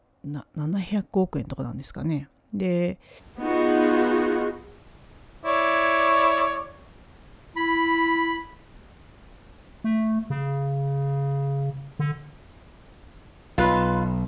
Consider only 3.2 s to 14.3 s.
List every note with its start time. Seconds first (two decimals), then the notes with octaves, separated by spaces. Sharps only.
3.39 B3 D#4 F4 F#4 G#4
5.44 E4 C#5 D5
7.56 E4 B5
9.84 A3
10.30 C#3
11.99 D3
13.58 B1 F4 B4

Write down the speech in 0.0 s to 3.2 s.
な700億円とかなんですかね。で